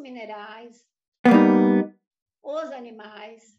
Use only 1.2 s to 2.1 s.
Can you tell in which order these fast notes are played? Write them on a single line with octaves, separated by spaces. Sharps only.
B3 A#3 G3 D#4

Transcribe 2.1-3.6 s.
os animais,